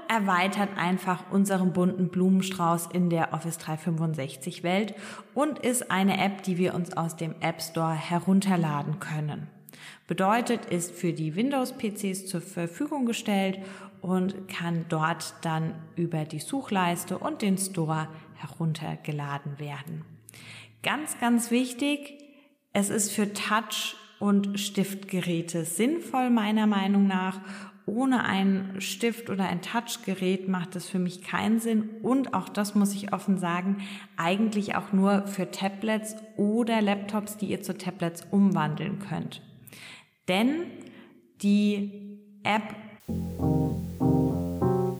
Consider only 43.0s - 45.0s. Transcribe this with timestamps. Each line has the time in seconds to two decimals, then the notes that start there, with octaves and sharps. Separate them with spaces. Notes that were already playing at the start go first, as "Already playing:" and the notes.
43.08 F1
43.39 F2 C3 D#3
43.69 F1
44.00 F2 C3 D#3
44.31 F2
44.61 C3 F#3 C4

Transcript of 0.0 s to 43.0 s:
erweitert einfach unseren bunten Blumenstrauß in der Office 365 Welt und ist eine App, die wir uns aus dem App Store herunterladen können. Bedeutet, ist für die Windows-PCs zur Verfügung gestellt und kann dort dann über die Suchleiste und den Store heruntergeladen werden. Ganz, ganz wichtig, es ist für Touch- und Stiftgeräte sinnvoll meiner Meinung nach. Ohne ein Stift oder ein Touchgerät macht es für mich keinen Sinn. Und auch das muss ich offen sagen, eigentlich auch nur für Tablets oder Laptops, die ihr zu Tablets umwandeln könnt. Denn die App